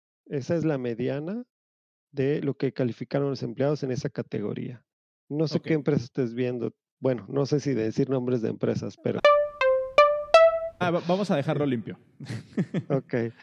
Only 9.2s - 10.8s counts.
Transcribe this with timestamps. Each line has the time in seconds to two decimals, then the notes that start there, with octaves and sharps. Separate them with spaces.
9.25 D5
9.61 C5
9.98 D5
10.34 E5